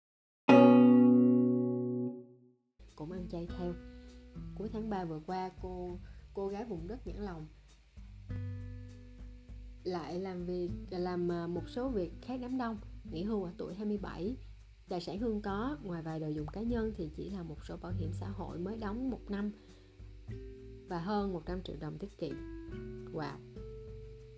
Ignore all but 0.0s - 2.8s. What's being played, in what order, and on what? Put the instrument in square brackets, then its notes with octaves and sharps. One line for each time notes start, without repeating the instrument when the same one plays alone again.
[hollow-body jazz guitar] B2 C#4